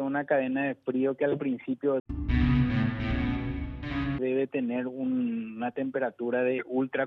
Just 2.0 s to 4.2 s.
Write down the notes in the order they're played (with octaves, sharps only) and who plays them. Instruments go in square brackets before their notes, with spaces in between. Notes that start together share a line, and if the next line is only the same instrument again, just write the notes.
[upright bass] D4
[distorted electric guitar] B2 [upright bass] B3
[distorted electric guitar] C#3
B2
A2
[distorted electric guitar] A2 [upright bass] B3
[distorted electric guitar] B2 [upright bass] C#4
[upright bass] D4
[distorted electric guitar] D3
[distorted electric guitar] C#3 [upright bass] C#4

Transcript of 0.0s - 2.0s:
una cadena de frío que al principio